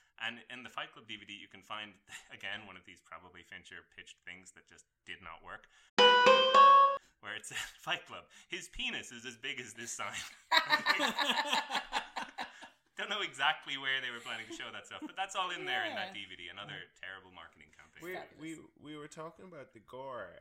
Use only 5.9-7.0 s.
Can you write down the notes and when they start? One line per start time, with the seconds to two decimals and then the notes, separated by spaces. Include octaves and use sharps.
5.98 B4
6.26 C5
6.54 C#5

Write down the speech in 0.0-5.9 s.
And in the Fight Club DVD, you can find again one of these probably Fincher pitched things that just did not work,